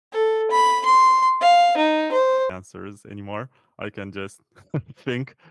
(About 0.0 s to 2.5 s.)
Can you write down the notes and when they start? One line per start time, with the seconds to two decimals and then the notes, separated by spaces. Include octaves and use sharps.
0.13 A4
0.51 B5
0.85 C6
1.41 F5
1.77 D#4
2.12 C5